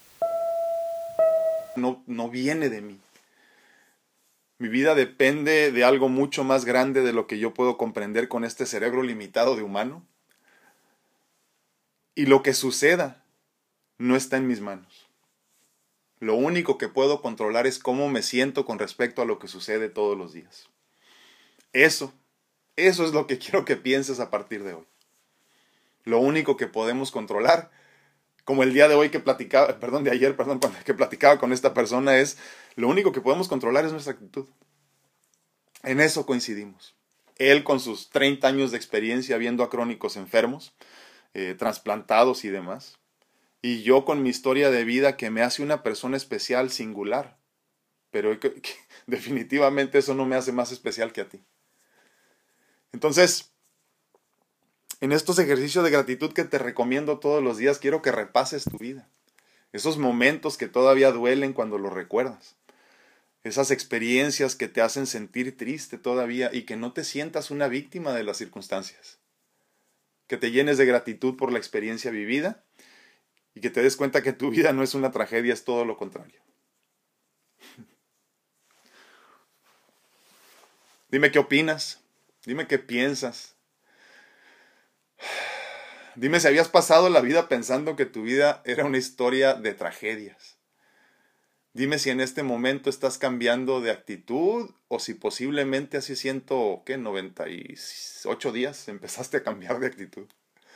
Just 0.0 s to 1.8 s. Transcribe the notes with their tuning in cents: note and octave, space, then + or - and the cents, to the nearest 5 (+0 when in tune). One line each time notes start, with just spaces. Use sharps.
E5 +25
E5 -35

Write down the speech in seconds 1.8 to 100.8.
no, no viene de mí. Mi vida depende de algo mucho más grande de lo que yo puedo comprender con este cerebro limitado de humano. Y lo que suceda no está en mis manos. Lo único que puedo controlar es cómo me siento con respecto a lo que sucede todos los días. Eso, eso es lo que quiero que pienses a partir de hoy. Lo único que podemos controlar, como el día de hoy que platicaba, perdón, de ayer, perdón, que platicaba con esta persona es, lo único que podemos controlar es nuestra actitud. En eso coincidimos. Él con sus 30 años de experiencia viendo a crónicos enfermos, eh, trasplantados y demás. Y yo con mi historia de vida que me hace una persona especial, singular. Pero definitivamente eso no me hace más especial que a ti. Entonces, en estos ejercicios de gratitud que te recomiendo todos los días, quiero que repases tu vida. Esos momentos que todavía duelen cuando los recuerdas. Esas experiencias que te hacen sentir triste todavía y que no te sientas una víctima de las circunstancias que te llenes de gratitud por la experiencia vivida y que te des cuenta que tu vida no es una tragedia, es todo lo contrario. Dime qué opinas, dime qué piensas. Dime si habías pasado la vida pensando que tu vida era una historia de tragedias. Dime si en este momento estás cambiando de actitud o si posiblemente hace ciento, ¿qué? 98 días empezaste a cambiar de actitud.